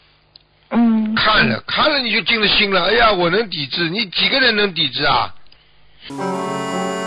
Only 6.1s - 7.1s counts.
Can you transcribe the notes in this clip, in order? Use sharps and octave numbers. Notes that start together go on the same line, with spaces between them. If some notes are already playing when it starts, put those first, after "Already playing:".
Already playing: C#3
F#3 G3 C#4 G4
A3
C#3
F#3 C#4 G4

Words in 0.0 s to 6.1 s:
嗯。看了看了你就进了心了，哎呀，我能抵制，你几个人能抵制啊？